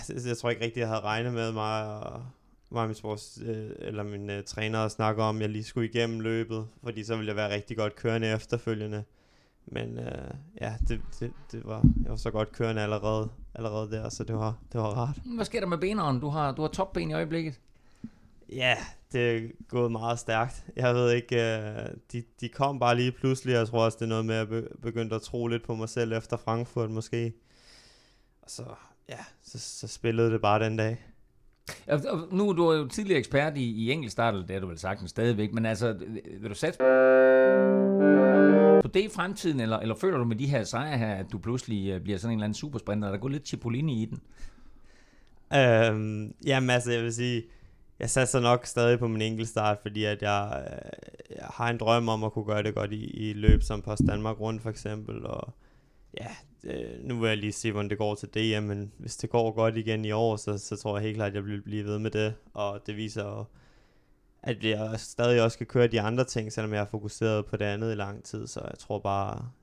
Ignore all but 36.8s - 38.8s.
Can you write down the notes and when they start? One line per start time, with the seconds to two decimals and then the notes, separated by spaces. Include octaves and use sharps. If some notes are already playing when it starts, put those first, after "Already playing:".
Already playing: C3
37.46 G3
37.97 D3
38.14 C3
38.32 D3
38.49 D#3 G3